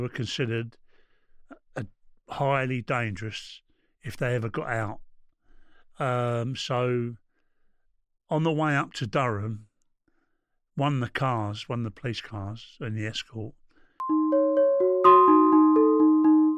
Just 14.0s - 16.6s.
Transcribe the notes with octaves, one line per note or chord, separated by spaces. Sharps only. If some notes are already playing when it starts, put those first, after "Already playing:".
Already playing: C6
D#4
C#5
C#5
F#4
F#4 C6 D#6
D#4
D#4
A4
D#4
D#4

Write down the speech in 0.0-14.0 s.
were considered uh, highly dangerous if they ever got out. Um, so on the way up to Durham, one of the cars, one of the police cars and the escort,